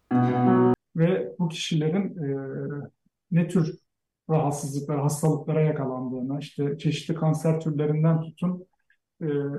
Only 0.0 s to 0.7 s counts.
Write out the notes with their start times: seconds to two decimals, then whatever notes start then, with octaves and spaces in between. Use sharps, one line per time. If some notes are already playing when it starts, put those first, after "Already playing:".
0.11 B2
0.28 B2
0.46 F#3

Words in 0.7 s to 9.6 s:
ve bu kişilerin e, ne tür rahatsızlıklara, hastalıklara yakalandığını, işte çeşitli kanser türlerinden tutun e,